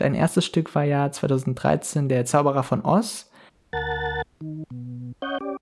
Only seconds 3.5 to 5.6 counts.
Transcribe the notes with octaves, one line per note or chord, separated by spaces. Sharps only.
D2 A#4 F#5 A5 A6
D#3
B2
C#4 C#5 D#5 F#5 G6
C#4 G4 D5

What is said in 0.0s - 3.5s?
Dein erstes Stück war ja 2013 Der Zauberer von Oz.